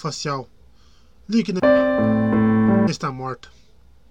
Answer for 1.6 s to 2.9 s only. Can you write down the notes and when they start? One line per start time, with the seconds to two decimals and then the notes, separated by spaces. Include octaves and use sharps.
1.62 C4 D5
1.98 A2
2.33 A2
2.68 G3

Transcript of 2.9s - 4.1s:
está morta.